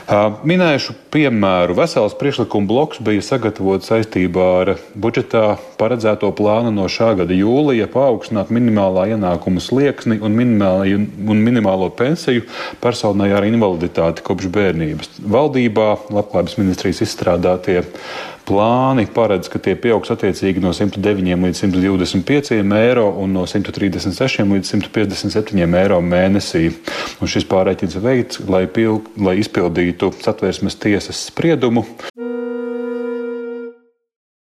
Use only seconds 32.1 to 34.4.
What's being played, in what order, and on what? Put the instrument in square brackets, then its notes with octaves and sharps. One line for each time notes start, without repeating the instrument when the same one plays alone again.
[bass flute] B3 [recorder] A#4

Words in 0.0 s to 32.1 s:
Minēšu piemēru. Vesels priekšlikumu bloks bija sagatavots saistībā ar budžetā paredzēto plānu no šā gada jūlija paaugstināt minimālā ienākuma slieksni un, un minimālo pensiju personai ar invaliditāti kopš bērnības. Valdībā Labklājības ministrijas izstrādātie plāni paredz, ka tie pieaugs attiecīgi no 109 līdz 125 eiro un no 136 līdz 157 eiro mēnesī. Un šis pārreķins veikts, lai, pil, lai izpildītu satversmes tiesas spriedumu.